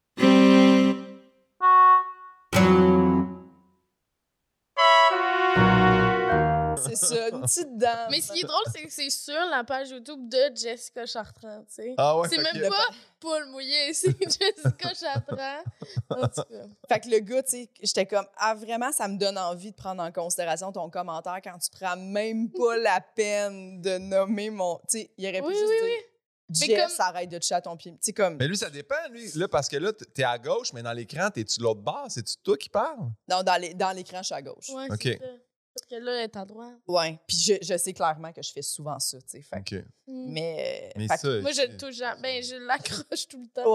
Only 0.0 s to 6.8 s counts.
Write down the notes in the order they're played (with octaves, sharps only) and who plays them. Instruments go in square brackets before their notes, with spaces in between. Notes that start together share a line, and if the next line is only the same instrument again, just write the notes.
[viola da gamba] G3 C4
[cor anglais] F#4
[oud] F2 E3 F#3
[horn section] C#5 E5 B5
F4 F#4
[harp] B1 A#2 C#4
B6 C7
D#2 F5 G6